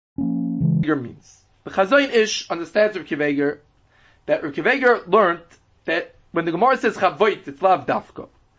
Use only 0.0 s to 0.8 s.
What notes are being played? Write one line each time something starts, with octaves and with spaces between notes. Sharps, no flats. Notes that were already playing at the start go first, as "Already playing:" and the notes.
F3 A#3 C#4
C#3 E3 G#3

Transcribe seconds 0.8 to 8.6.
means. The Chazon Ish understands Reb that Reb learned that when the Gemara says Chavoit, it's Lav Dafka.